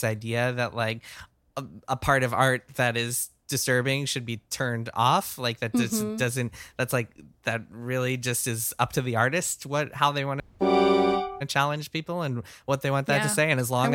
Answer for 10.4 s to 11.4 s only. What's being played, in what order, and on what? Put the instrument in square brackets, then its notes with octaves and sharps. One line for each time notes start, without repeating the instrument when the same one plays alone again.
[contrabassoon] F#2 [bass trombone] G3 [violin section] G4 F#5 D6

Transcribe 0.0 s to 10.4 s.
idea that like a, a part of art that is disturbing should be turned off like that just doesn't that's like that really just is up to the artist what how they want